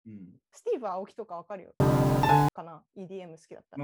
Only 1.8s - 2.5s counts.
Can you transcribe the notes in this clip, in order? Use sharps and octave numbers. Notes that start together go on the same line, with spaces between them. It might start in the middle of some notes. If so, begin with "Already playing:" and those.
Already playing: F1 F2 D3 G3
A5
D3 G#5